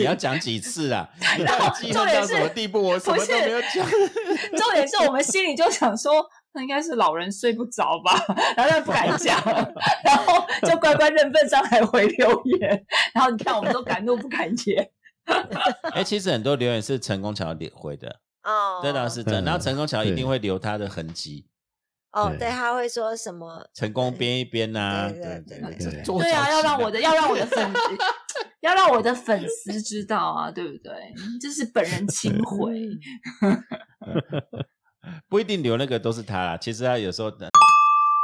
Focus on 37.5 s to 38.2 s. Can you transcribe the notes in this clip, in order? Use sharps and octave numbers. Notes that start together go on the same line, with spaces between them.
D6
A5
D6